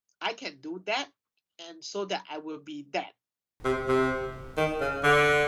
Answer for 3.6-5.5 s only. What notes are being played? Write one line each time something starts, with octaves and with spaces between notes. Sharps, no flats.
C3
C3
D#3
C#3
D3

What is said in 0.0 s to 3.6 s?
I can do that, and so that I will be that?